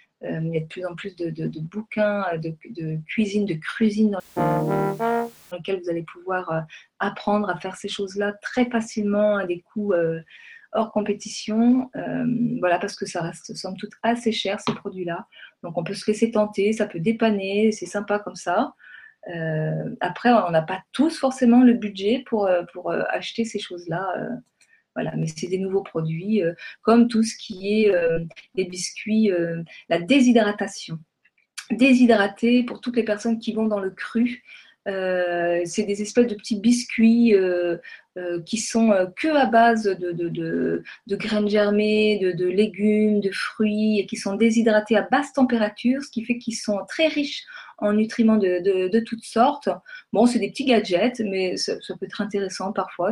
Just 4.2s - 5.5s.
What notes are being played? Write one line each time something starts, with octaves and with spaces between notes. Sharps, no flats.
D#3 F3 A#3 D4 F4
G3
A#3